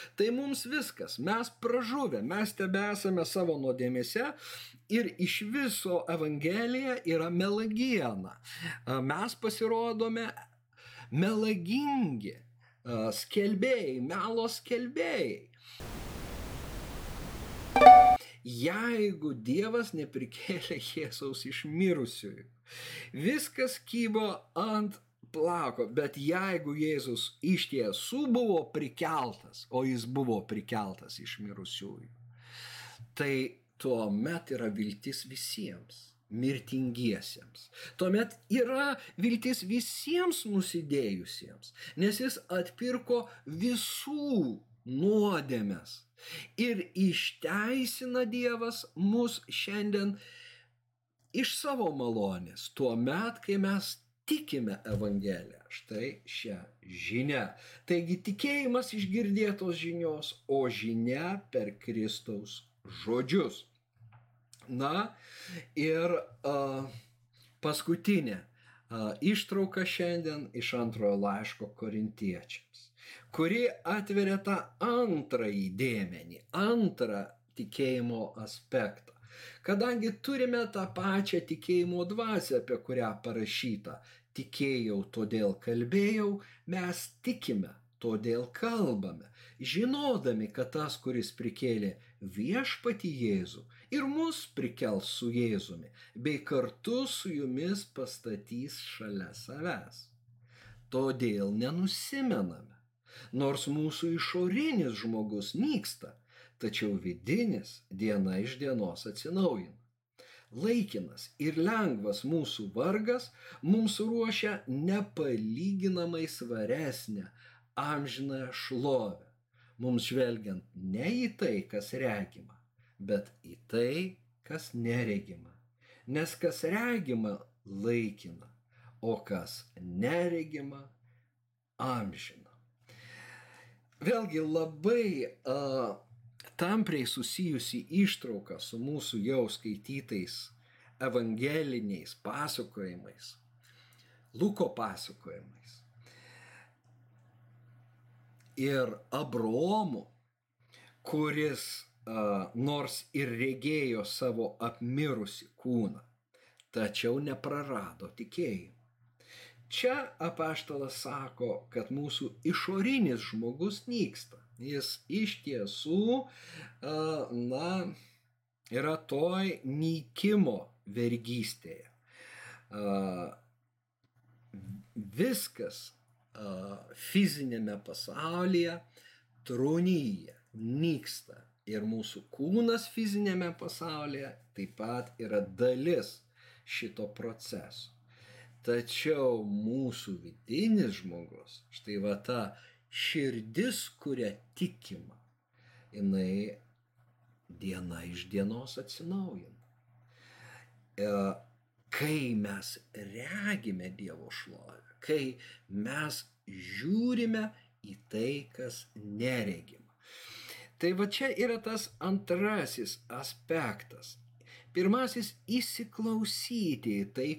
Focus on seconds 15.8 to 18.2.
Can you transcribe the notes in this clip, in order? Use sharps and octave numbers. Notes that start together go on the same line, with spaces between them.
G5
D5
F#5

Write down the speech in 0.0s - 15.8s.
Tai mums viskas, mes pražuvę, mes tebe esame savo nuodėmėse ir iš viso Evangelija yra melagiena. Mes pasirodome melagingi, skelbėjai, melo skelbėjai.